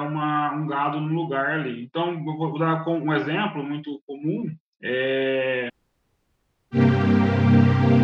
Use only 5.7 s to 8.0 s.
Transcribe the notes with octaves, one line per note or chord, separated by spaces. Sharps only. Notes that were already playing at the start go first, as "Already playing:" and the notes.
G2 C3 A#3 G4